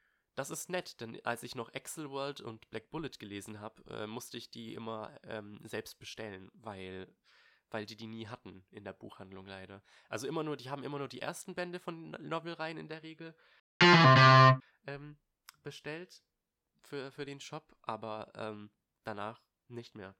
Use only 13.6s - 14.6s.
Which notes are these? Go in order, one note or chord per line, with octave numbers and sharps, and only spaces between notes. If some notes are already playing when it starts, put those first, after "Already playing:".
F3
E3
C3
C3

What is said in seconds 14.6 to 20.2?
ähm, bestellt für, für den Shop, aber ähm, danach nicht mehr.